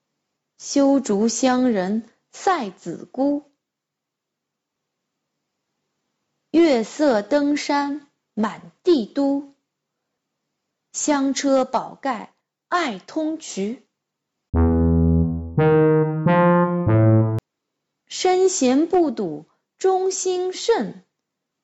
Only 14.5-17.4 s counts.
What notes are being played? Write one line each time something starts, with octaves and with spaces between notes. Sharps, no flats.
E2
D#3
F3
A2